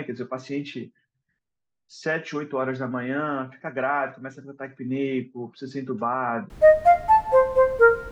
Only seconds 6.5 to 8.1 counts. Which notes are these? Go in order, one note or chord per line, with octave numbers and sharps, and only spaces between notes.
D#5
F5
A5
C5
C5
A#4